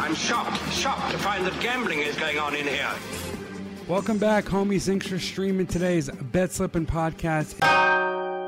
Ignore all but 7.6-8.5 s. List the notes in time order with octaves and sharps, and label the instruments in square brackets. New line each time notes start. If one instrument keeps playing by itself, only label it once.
[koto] F#3 D#4 [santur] G5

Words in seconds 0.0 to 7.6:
I'm shocked, shocked to find that gambling is going on in here. Welcome back, homies. Thanks for streaming today's Bet Slippin' Podcast.